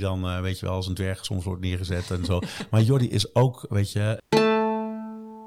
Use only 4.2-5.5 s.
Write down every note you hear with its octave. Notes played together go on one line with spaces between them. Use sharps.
A3 A5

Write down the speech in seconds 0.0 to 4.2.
dan, eh, weet je wel, als een dwerg soms wordt neergezet en zo. maar Jordi is ook, weet je,